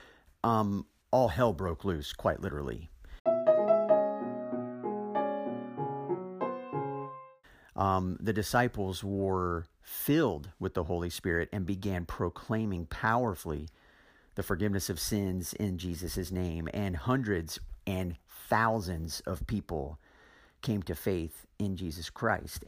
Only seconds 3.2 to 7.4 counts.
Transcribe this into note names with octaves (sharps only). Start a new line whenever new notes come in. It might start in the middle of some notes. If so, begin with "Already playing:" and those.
B2 E5
D#5
G#3
E5
C#4 D#5
B2
B2
G#3
C#4 D5
B2
C#3
F#3
B3 C5
C#3